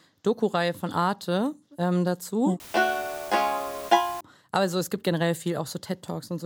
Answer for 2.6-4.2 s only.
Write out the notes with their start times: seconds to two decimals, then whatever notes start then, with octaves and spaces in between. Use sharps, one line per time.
2.74 A3 D4 F#4
3.32 G#3 C#4 F4 G#4
3.91 F4 G#5 B5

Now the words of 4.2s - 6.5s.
Mhm. Aber so, es gibt generell viel, auch so TED-Talks und so.